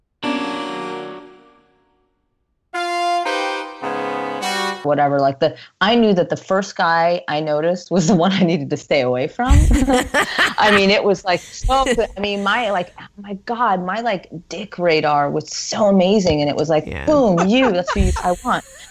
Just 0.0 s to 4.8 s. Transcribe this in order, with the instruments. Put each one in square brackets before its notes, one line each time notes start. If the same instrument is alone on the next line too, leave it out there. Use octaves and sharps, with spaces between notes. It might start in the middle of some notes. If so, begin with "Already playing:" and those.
[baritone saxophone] A#3 [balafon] B3 C#4 [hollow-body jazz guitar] D4 [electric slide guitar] F#4 C#5 D5
[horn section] F4 F5
D#4 G4 B4 C5 G5
G#2 C#3 B3
G3 F#4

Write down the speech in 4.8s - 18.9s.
whatever, like the I knew that the first guy I noticed was the one I needed to stay away from. I mean, it was like so. I mean, my like, oh my God, my like dick radar was so amazing, and it was like, Yeah. boom, you. That's who you, I want.